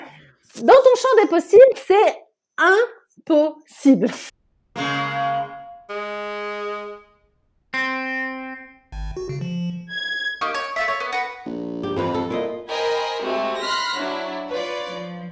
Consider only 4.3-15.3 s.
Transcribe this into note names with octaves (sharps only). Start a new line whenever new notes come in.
C#3 G#3 A#3
G#3
C4
G#1
F#4
C#3
F3
G#6
A#3 D#4 G4 C#6
C#5
A3 F4 E5
C#5
B3
F#4 B4
A#1
G4
F2 E3 F3 B4
A4
A#2 E4 F4 D#5
A#4 C5 D#5 G5 G#5 B5
G#3 A3 C4 F#4 G4
B5 C6 F6 F#6 A#6 B6
F#3 D4 E4
F4 B4 C#5 D5
F3